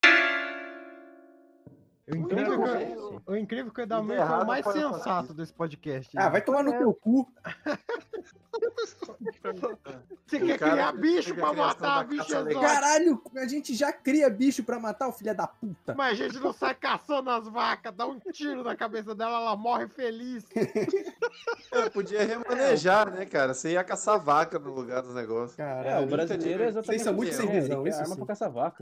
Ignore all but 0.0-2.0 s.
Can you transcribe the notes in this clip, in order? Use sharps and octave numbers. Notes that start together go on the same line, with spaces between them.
C#4 D4 E4 F4 A5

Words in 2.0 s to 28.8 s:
O incrível, que, não, o incrível que o Edalmir Tudo foi o mais sensato desse podcast. Ah, vai tomar no teu cu. Você O quer cara criar bicho pra matar bicho exótico. Caralho, a gente já cria bicho pra matar o filho da puta. Mas a gente não sai caçando as vacas, dá um tiro na cabeça dela, ela morre feliz. É, podia remanejar, né, cara? Você ia caçar vaca no lugar dos negócios. É, o brasileiro é exatamente Vocês são muito isso, sem né? Visão, isso arma sim. pra caçar vaca.